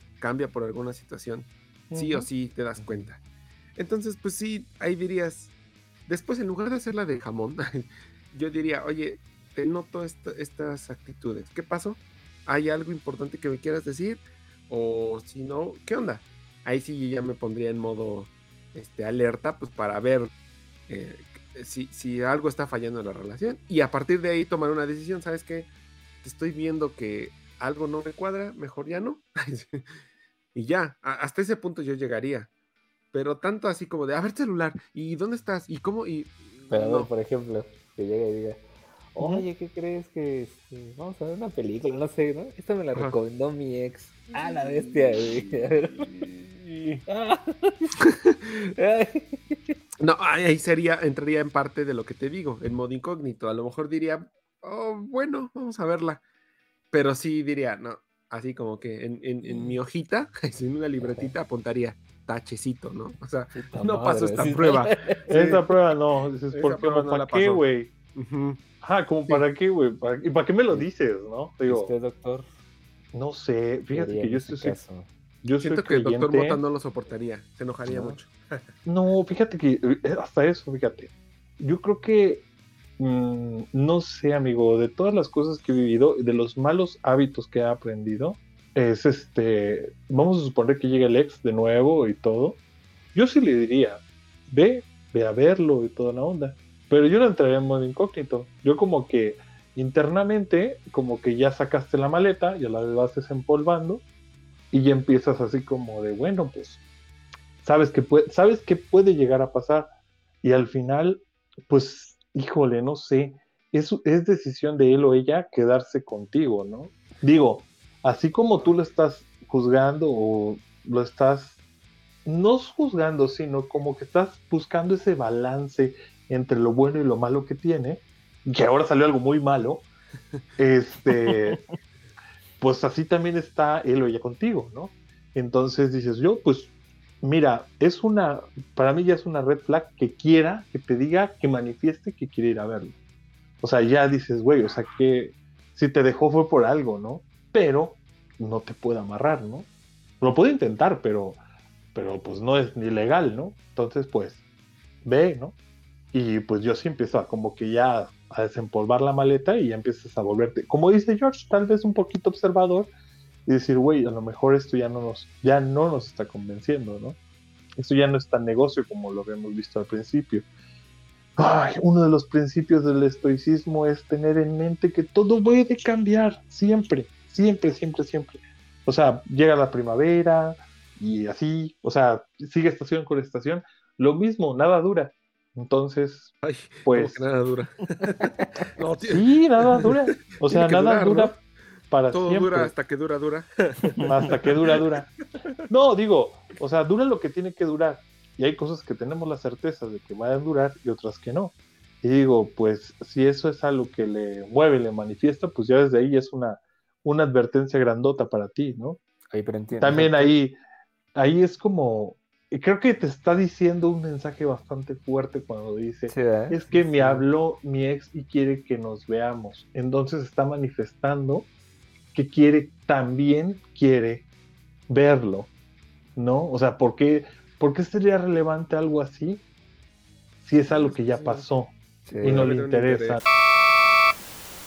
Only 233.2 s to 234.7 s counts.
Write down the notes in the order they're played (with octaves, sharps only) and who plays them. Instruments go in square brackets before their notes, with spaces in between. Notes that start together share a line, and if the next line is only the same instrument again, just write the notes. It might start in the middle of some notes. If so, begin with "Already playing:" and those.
[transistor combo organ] E5 C#6 D6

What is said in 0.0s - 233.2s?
cambia por alguna situación, sí o sí te das cuenta. Entonces, pues sí, ahí dirías, después en lugar de hacerla de jamón, yo diría, oye, te noto esta- estas actitudes, ¿qué pasó? ¿Hay algo importante que me quieras decir? O si no, ¿qué onda? Ahí sí yo ya me pondría en modo este, alerta, pues para ver eh, si, si algo está fallando en la relación y a partir de ahí tomar una decisión, ¿sabes qué? Te estoy viendo que algo no me cuadra, mejor ya no. y ya, a- hasta ese punto yo llegaría. Pero tanto así como de, a ver celular, ¿y dónde estás? ¿Y cómo? Y Pero a ver, no. por ejemplo, que llegue y diga, oye, ¿qué crees que este, vamos a ver una película? No sé, ¿no? Esta me la Ajá. recomendó mi ex. Ah, la bestia. güey. A ver. No, ahí ahí sería, entraría en parte de lo que te digo, en modo incógnito. A lo mejor diría, oh, bueno, vamos a verla. Pero sí diría, no, así como que en, en- en mi hojita, en una libretita, apuntaría tachecito, ¿no? O sea, no pasó madre, esta sí. prueba. esa prueba no. Dices, ¿por qué no? ¿Para qué, güey? Ajá, como para qué, güey, ¿Para- ¿y para qué me lo dices, no? Digo, ¿Usted, doctor? no sé, fíjate que yo ese estoy, yo Siento que el doctor Mota no lo soportaría, se enojaría No. mucho. No, fíjate que eh, hasta eso, fíjate. Yo creo que, mm, no sé, amigo, de todas las cosas que he vivido, de los malos hábitos que he aprendido, es este, vamos a suponer que llega el ex de nuevo y todo. Yo sí le diría, ve, ve a verlo y toda la onda. Pero yo no entraría en modo incógnito. Yo como que internamente, como que ya sacaste la maleta, ya la vas desempolvando y ya empiezas así como de, bueno, pues sabes que puede, sabes que puede llegar a pasar y al final, pues, híjole, no sé, es, es decisión de él o ella quedarse contigo, ¿no? Digo, así como tú lo estás juzgando o lo estás, no juzgando, sino como que estás buscando ese balance entre lo bueno y lo malo que tiene, que ahora salió algo muy malo, este, pues así también está él o ella contigo, ¿no? Entonces dices, yo, pues, mira, es una, para mí ya es una red flag que quiera, que te diga, que manifieste que quiere ir a verlo. O sea, ya dices, güey, o sea, que si te dejó fue por algo, ¿no? Pero no te puede amarrar, ¿no? Lo puede intentar, pero, pero pues no es ni legal, ¿no? Entonces, pues, ve, ¿no? Y pues yo sí empiezo a como que ya a desempolvar la maleta y ya empiezas a volverte, como dice George, tal vez un poquito observador y decir, güey, a lo mejor esto ya no nos, ya no nos está convenciendo, ¿no? Esto ya no es tan negocio como lo habíamos visto al principio. Ay, uno de los principios del estoicismo es tener en mente que todo puede cambiar, siempre, siempre, siempre, siempre. O sea, llega la primavera y así, o sea, sigue estación con estación, lo mismo, nada dura. Entonces, pues... Como que nada dura. no. Sí, nada dura. O sea, nada durar, dura ¿no? Para Todo siempre. dura hasta que dura, dura. Hasta que dura, dura. No, digo, o sea, dura lo que tiene que durar. Y hay cosas que tenemos la certeza de que van a durar y otras que no. Y digo, pues si eso es algo que le mueve, le manifiesta, pues ya desde ahí es una, una advertencia grandota para ti, ¿no? Ahí, pero entiendo. También ahí, ahí es como, y creo que te está diciendo un mensaje bastante fuerte cuando dice, Sí, ¿verdad? es que me habló mi ex y quiere que nos veamos. Entonces está manifestando que quiere, también quiere verlo, ¿no? O sea, ¿por qué, por qué sería relevante algo así si es algo que ya pasó Sí. y no le interesa.